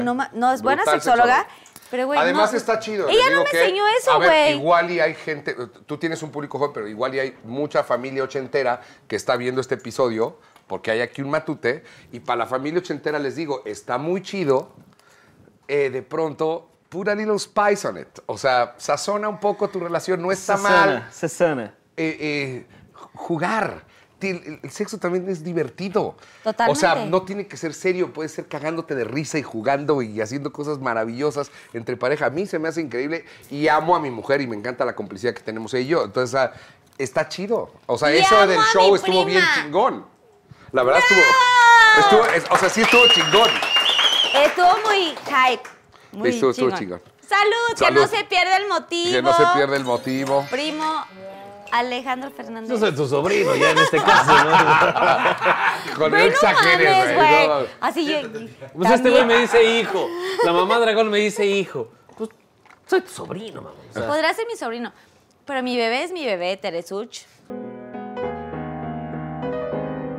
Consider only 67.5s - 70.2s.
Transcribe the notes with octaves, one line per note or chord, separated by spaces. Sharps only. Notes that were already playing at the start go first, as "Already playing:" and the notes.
Already playing: B2 G#3 B3 B4 C5
B2
G#3 B3
B4
D#2 G#4
D#3 B3
D#2
D#3 B3
C2 B4
D#5
D5
C3 D#3 G#3 B3 G#4 C5
B4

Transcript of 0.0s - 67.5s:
no, es buena sexóloga, sexóloga. pero güey, Además no- está chido. Ella no me que, enseñó eso, güey. igual y hay gente, tú tienes un público joven, pero igual y hay mucha familia ochentera que está viendo este episodio, porque hay aquí un matute, y para la familia ochentera les digo, está muy chido, eh, de pronto, put a little spice on it. O sea, sazona un poco tu relación, no está mal Sasana. eh, eh, jugar. El, sexo también es divertido. Totalmente. O sea, no tiene que ser serio, puede ser cagándote de risa y jugando y haciendo cosas maravillosas entre pareja. A mí se me hace increíble y amo a mi mujer y me encanta la complicidad que tenemos ella y yo. Entonces, ah, está chido. O sea, Y eso del show estuvo bien chingón. La verdad estuvo, estuvo- es- o sea, sí estuvo chingón. Estuvo muy hype. Muy Estuvo- estuvo chingón. chingón. Salud, que Salud. no se pierda el motivo. Que no se pierda el motivo. Primo Alejandro Fernández. Yo soy tu sobrino ya en este caso, ¿no? Con Güey, no exageres, mames, güey. no. Así yo. Pues este güey me dice hijo. La mamá dragón me dice hijo. Pues soy tu sobrino, mamón. O sea, Podrá ser mi sobrino. Pero mi bebé es mi bebé, Teresuch.